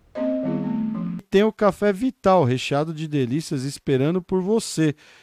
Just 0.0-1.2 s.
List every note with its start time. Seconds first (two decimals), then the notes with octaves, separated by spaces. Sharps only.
0.15 A#3 C4 C#4 C5 D#5
0.43 D#3 G3 B3 E4 G#4
0.64 A3 B3
0.94 F3 C#4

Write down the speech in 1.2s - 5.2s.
tem o café Vital, recheado de delícias esperando por você.